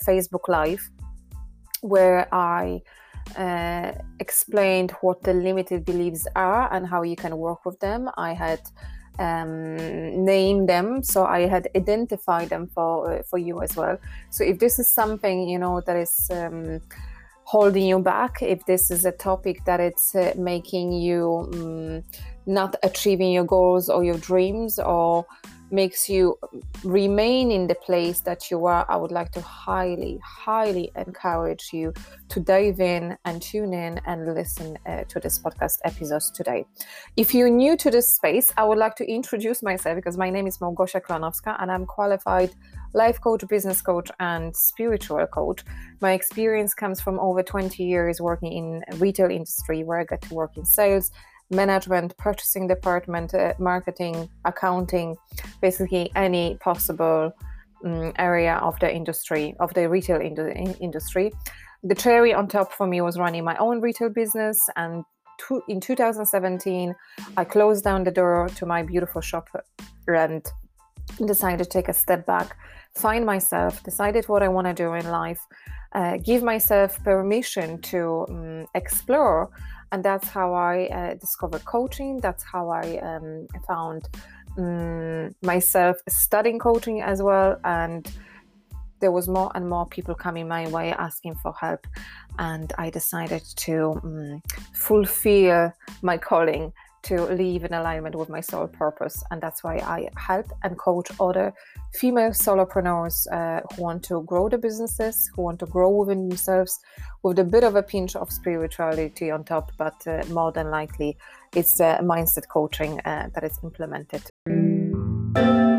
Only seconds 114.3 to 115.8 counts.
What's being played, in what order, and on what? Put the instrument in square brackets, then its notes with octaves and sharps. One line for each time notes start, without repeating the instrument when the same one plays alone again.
[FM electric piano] E3 G3
F2 A2
[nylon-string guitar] A#3 C4 G4 [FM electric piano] E5 A6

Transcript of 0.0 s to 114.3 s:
Facebook Live where I uh, explained what the limited beliefs are and how you can work with them. I had um, named them, so I had identified them for uh, for you as well. So if this is something you know that is um, holding you back, if this is a topic that it's uh, making you um, not achieving your goals or your dreams or makes you remain in the place that you are, I would like to highly, highly encourage you to dive in and tune in and listen uh, to this podcast episodes today. If you're new to this space, I would like to introduce myself because my name is Małgosia Klonowska and I'm qualified life coach, business coach, and spiritual coach. My experience comes from over 20 years working in retail industry where I got to work in sales management, purchasing department, uh, marketing, accounting, basically any possible um, area of the industry, of the retail in- industry. The cherry on top for me was running my own retail business. And to- in 2017, I closed down the door to my beautiful shop and decided to take a step back, find myself, decided what I want to do in life, uh, give myself permission to um, explore and that's how I uh, discovered coaching. That's how I um, found um, myself studying coaching as well. And there was more and more people coming my way asking for help, and I decided to um, fulfill my calling to live in alignment with my soul purpose. And that's why I help and coach other female solopreneurs uh, who want to grow their businesses, who want to grow within themselves with a bit of a pinch of spirituality on top, but uh, more than likely it's the mindset coaching uh, that is implemented